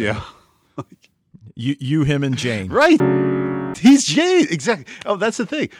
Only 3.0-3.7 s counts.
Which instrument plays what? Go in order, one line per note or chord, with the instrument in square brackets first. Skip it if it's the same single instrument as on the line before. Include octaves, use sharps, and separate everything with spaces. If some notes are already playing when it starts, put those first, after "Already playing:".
Already playing: [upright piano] C#3 F#3 A3 D4